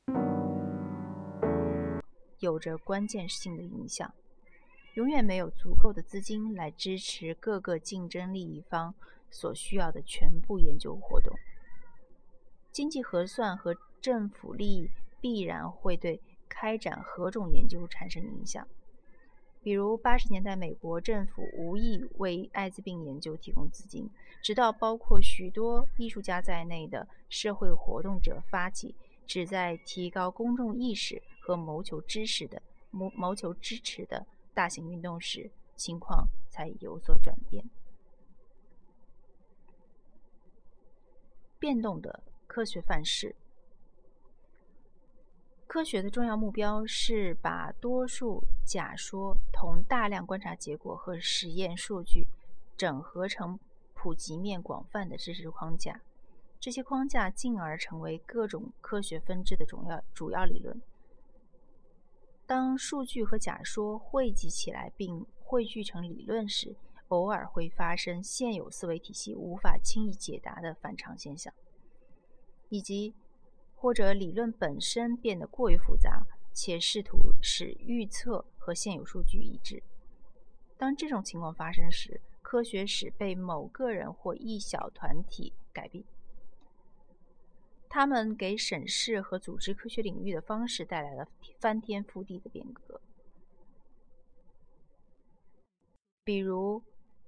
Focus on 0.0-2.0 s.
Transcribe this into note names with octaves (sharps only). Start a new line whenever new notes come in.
C4
G2 D#3 F#3 B3
E2 C#3 F#3 A3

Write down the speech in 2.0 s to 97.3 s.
有着关键性的影响。永远没有足够的资金来支持各个竞争利益方。所需要的全部研究活动，经济核算和政府利益必然会对开展何种研究产生影响。比如，八十年代美国政府无意为艾滋病研究提供资金，直到包括许多艺术家在内的社会活动者发起旨在提高公众意识和谋求知识的谋谋求支持的大型运动时，情况才有所转变。变动的科学范式。科学的重要目标是把多数假说同大量观察结果和实验数据整合成普及面广泛的知识框架。这些框架进而成为各种科学分支的主要主要理论。当数据和假说汇集起来并汇聚成理论时，偶尔会发生现有思维体系无法轻易解答的反常现象，以及或者理论本身变得过于复杂，且试图使预测和现有数据一致。当这种情况发生时，科学史被某个人或一小团体改变。他们给审视和组织科学领域的方式带来了翻天覆地的变革。比如，